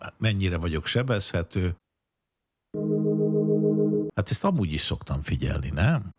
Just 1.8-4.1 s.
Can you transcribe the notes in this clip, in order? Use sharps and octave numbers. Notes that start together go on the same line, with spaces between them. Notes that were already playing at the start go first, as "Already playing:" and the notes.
D#3 G#3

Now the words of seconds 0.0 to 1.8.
mennyire vagyok sebezhető.